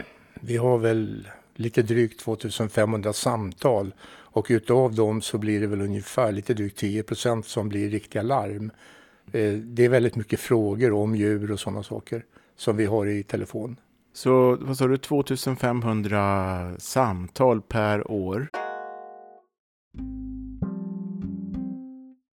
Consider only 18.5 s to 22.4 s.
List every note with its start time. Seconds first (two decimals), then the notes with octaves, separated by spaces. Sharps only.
18.54 G#3 A#3 F#4
19.94 G#1 C4
20.62 F3 G3 C4
21.22 F#2 C#4
21.54 C4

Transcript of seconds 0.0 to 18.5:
vi har väl lite drygt 2500 samtal och utav dem så blir det väl ungefär lite drygt 10% som blir riktiga larm. Eh, det är väldigt mycket frågor om djur och sådana saker som vi har i telefon. Så vad sa du, 2500 samtal per år?